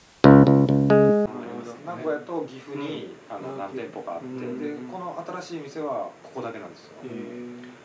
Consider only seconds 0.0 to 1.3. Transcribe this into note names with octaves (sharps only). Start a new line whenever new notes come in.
C#2
C#2
C#2
G#3